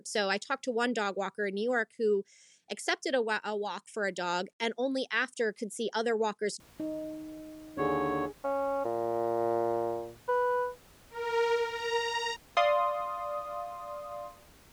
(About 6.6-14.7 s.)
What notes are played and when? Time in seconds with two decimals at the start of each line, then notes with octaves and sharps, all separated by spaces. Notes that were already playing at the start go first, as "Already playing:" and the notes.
6.80 D#4
7.77 D#2 D3 D4 G#4 C#5
8.44 C#4
8.85 A#2
10.28 B4
11.10 A#4
11.65 A#5
12.57 D5 F5 C6 D#6